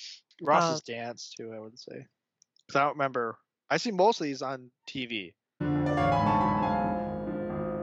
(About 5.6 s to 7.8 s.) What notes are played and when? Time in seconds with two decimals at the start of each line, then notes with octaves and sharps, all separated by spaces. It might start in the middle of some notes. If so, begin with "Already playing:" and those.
Already playing: F2 D3 F3 D4 F#4
5.76 F2
5.86 D5
5.97 A1 C#5 F5
6.12 G#5 B5
6.19 G#2
6.26 A5 C#6
6.41 F#3 G#5 B5
6.57 A5
6.62 G#2 F5 G#5
6.84 F3
7.06 G#1
7.27 F3
7.50 G#1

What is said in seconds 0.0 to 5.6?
Ross's Uh, dance too. I would say. Because I don't remember. I see most of these on TV.